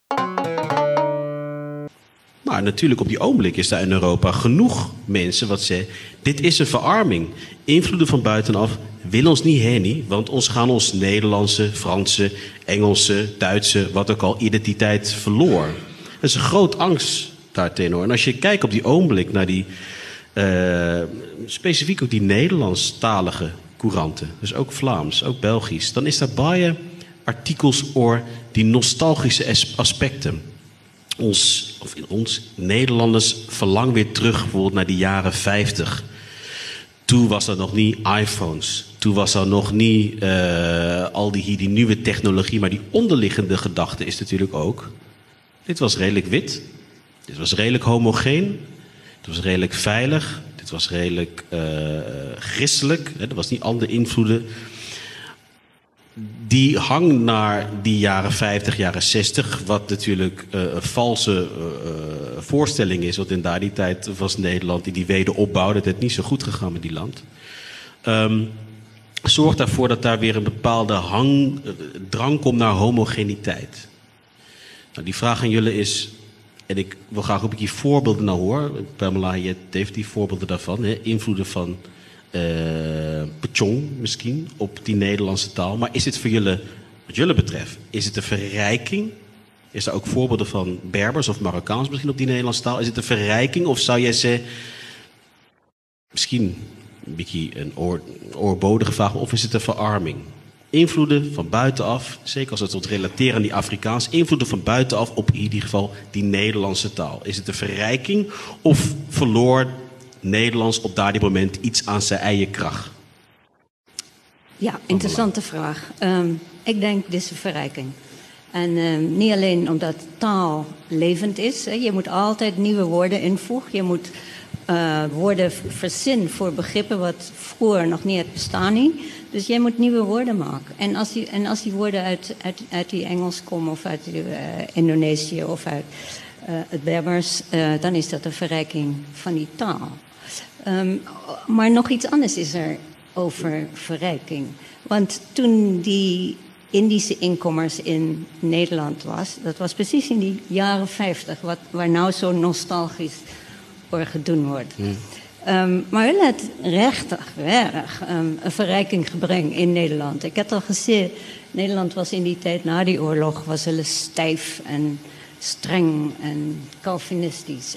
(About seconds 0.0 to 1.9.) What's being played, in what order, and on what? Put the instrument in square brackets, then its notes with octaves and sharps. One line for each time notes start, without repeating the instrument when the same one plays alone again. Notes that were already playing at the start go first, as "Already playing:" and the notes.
[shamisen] C#4
[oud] F#3 [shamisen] C4
[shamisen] C#4
[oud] E3
[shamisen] D#4
[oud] D#3
[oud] D3 [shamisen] C#4
[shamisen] D4
D#4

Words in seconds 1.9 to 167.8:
Maar natuurlijk op die ogenblik is daar in Europa genoeg mensen wat zeggen... dit is een verarming. Invloeden van buitenaf willen ons niet heen, want ons gaan ons Nederlandse, Franse, Engelse, Duitse, wat ook al, identiteit verloor. Dat is een groot angst daartegen. En als je kijkt op die ogenblik naar die, eh, specifiek ook die Nederlandstalige couranten, dus ook Vlaams, ook Belgisch, dan is daar baie artikels oor die nostalgische as- aspecten ons, of in ons, Nederlanders verlang weer terug bijvoorbeeld naar die jaren 50. Toen was er nog niet iPhones. Toen was er nog niet eh, al die, die nieuwe technologie. Maar die onderliggende gedachte is natuurlijk ook... Dit was redelijk wit. Dit was redelijk homogeen. Dit was redelijk veilig. Dit was redelijk eh christelijk. Hè, er was niet andere invloeden die hang naar die jaren 50, jaren 60, wat natuurlijk eh, een valse eh, eh, voorstelling is. Want in daar die tijd was Nederland in die wederopbouw, dat het niet zo goed gegaan met die land. Ehm zorgt daarvoor dat daar weer een bepaalde hang, eh, drang komt naar homogeniteit. Nou, die vraag aan jullie is, en ik wil graag ook een beetje voorbeelden naar horen. Pamela, je heeft die voorbeelden daarvan, hè? invloeden van Pechong misschien op die Nederlandse taal. Maar is het voor jullie, wat jullie betreft, is het een verrijking? Is er ook voorbeelden van Berbers of Marokkaans misschien op die Nederlandse taal? Is het een verrijking of zou jij zeggen, misschien een beetje een oor, oorbodige vraag, of is het een verarming? Invloeden van buitenaf, zeker als het tot relateren aan die Afrikaans, invloeden van buitenaf op in ieder geval die Nederlandse taal. Is het een verrijking of verloor Nederlands op dat moment iets aan zijn eigen kracht? Ja, interessante vraag. Ehm, ik denk dit is een verrijking. En ehm, niet alleen omdat taal levend is. Hè. Je moet altijd nieuwe woorden invoegen. Je moet eh, woorden verzinnen voor begrippen wat vroeger nog niet bestaan. Dus jij moet nieuwe woorden maken. En als die, en als die woorden uit, uit, uit die Engels komen of uit uh, Indonesië of uit uh, het Berbers, uh, dan is dat een verrijking van die taal. Um, maar nog iets anders is er over verrijking. Want toen die Indische inkomers in Nederland was, dat was precies in die jaren 50, wat, waar nou zo nostalgisch voor gedaan wordt. Hmm. Um, maar wel het rechtig, erg um, een verrijking gebracht in Nederland. Ik heb al gezien, Nederland was in die tijd na die oorlog was heel stijf en streng en Calvinistisch.